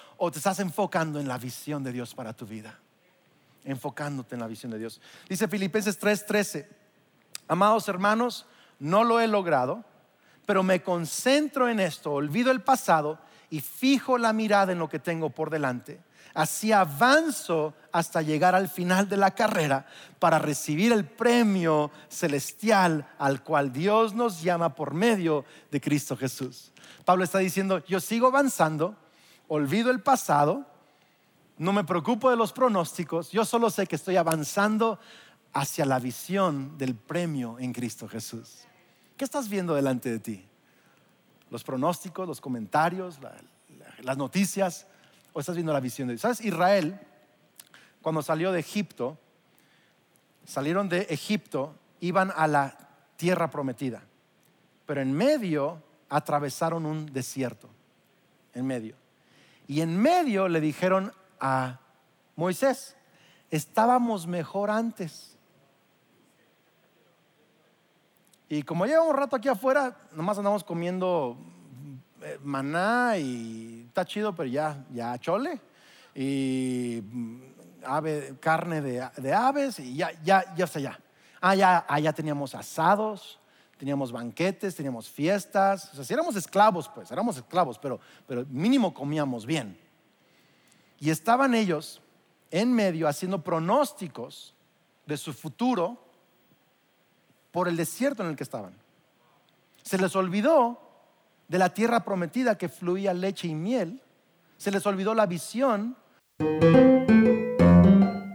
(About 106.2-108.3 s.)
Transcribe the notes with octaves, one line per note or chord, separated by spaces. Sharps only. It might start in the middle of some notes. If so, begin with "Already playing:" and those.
D#3
E3
C4
A3
B4
F2
G3
F5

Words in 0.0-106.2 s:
¿O te estás enfocando en la visión de Dios para tu vida? Enfocándote en la visión de Dios. Dice Filipenses 3:13, amados hermanos, no lo he logrado pero me concentro en esto, olvido el pasado y fijo la mirada en lo que tengo por delante. Así avanzo hasta llegar al final de la carrera para recibir el premio celestial al cual Dios nos llama por medio de Cristo Jesús. Pablo está diciendo, yo sigo avanzando, olvido el pasado, no me preocupo de los pronósticos, yo solo sé que estoy avanzando hacia la visión del premio en Cristo Jesús. ¿Qué estás viendo delante de ti? ¿Los pronósticos, los comentarios, las noticias? ¿O estás viendo la visión de Dios? ¿Sabes? Israel, cuando salió de Egipto, salieron de Egipto, iban a la tierra prometida. Pero en medio atravesaron un desierto. En medio. Y en medio le dijeron a Moisés, estábamos mejor antes Y como llevamos un rato aquí afuera, nomás andamos comiendo eh, maná y está chido, pero ya, ya chole. Y mm, ave, carne de, aves y ya, ya, ya está ya. Ah, ya, allá ah, teníamos asados, teníamos banquetes, teníamos fiestas. O sea, si éramos esclavos, pues, éramos esclavos, pero, pero mínimo comíamos bien. Y estaban ellos en medio haciendo pronósticos de su futuro por el desierto en el que estaban. Se les olvidó de la tierra prometida que fluía leche y miel. Se les olvidó la visión